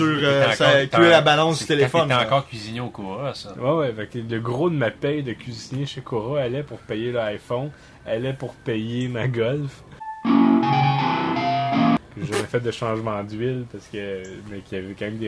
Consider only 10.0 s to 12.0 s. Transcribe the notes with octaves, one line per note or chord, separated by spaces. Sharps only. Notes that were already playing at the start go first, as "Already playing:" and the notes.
Already playing: A5
A#3 C#4 E4
C#3 G#5
G5
G#5
E3 G3 C4 A5
C3 F5
E3 G3 A#3 C#4 F5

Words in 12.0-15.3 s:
que j'avais fait de changement d'huile parce que mais qu'il y avait quand même des